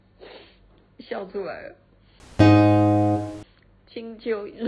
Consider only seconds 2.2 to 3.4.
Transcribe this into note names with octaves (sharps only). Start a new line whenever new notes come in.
G#2 D#4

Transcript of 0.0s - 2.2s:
笑出来了，